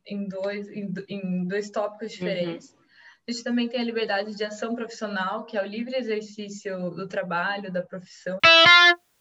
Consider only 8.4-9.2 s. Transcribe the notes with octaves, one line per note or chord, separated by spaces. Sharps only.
E4
F4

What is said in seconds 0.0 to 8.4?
em dois, em, em dois tópicos diferentes. Uhum. A gente também tem a liberdade de ação profissional, que é o livre exercício do trabalho, da profissão.